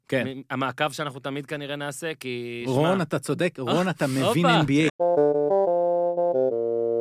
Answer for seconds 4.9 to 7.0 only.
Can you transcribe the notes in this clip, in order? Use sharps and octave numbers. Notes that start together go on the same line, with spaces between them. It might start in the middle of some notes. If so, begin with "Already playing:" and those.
F3
D3
D3
G3
F3
F3
C3
A#2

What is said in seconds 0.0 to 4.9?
כן. המעקב שאנחנו תמיד כנראה נעשה, כי... רון, אתה צודק, רון, אתה מבין NBA.